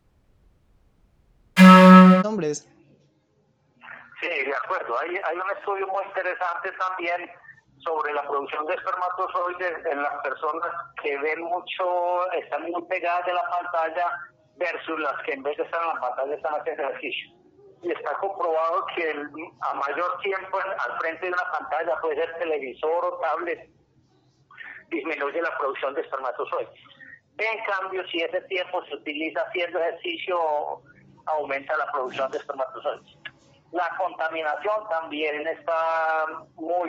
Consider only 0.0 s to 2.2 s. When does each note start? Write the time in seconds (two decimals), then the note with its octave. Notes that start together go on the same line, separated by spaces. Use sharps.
1.58 F#3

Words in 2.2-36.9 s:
hombres. Sí, de acuerdo. Hay, hay un estudio muy interesante también sobre la producción de espermatozoides en las personas que ven mucho, están muy pegadas de la pantalla versus las que en vez de estar en la pantalla están haciendo ejercicio y está comprobado que a mayor tiempo al frente de una pantalla, puede ser televisor o tablet, disminuye la producción de espermatozoides. En cambio, si ese tiempo se utiliza haciendo ejercicio, aumenta la producción de espermatozoides. La contaminación también está muy